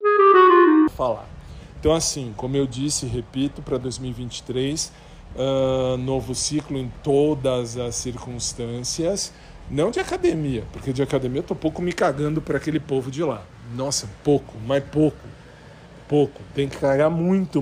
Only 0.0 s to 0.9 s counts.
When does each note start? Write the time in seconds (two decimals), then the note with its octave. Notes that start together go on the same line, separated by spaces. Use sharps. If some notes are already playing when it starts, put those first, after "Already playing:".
0.03 G#4
0.18 G4
0.34 F#4
0.49 F4
0.66 D#4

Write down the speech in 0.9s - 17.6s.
falar. Então, assim, como eu disse, repito, para 2023, uh, novo ciclo em todas as circunstâncias. Não de academia, porque de academia eu tô pouco me cagando para aquele povo de lá. Nossa, pouco, mas pouco pouco, tem que cagar muito